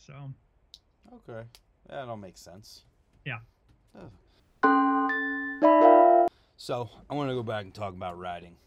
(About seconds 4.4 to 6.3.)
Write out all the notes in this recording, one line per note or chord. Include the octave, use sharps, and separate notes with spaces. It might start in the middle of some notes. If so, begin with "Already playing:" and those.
C#4 A4 G5 C6 F#6
A6
D#4 D5 E5 B5
F4 A#4 E5 F5 G5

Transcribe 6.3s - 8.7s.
So I want to go back and talk about riding.